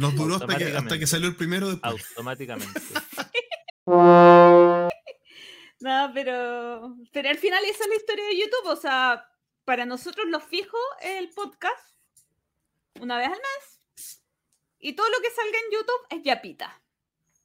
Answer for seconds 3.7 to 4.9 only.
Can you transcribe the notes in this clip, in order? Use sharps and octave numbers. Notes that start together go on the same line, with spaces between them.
F3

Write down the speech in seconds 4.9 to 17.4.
No, pero, pero al final esa es la historia de YouTube. O sea, para nosotros lo fijo es el podcast una vez al mes. Y todo lo que salga en YouTube es yapita.